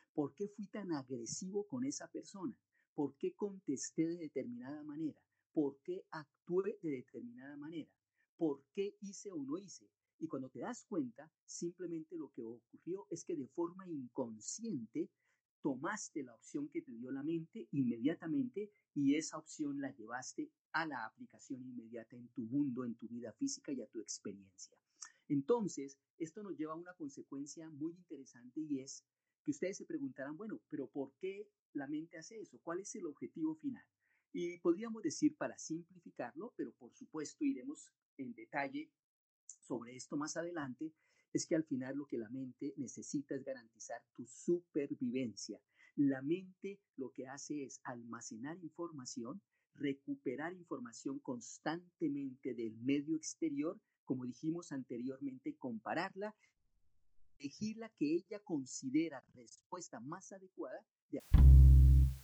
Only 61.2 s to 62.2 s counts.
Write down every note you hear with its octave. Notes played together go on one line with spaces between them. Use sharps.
C2 D3